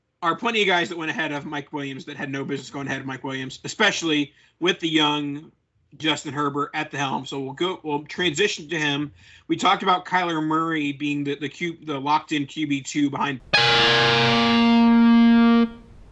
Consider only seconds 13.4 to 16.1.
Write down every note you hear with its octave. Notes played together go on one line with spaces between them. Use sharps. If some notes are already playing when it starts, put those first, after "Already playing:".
A#3 G#5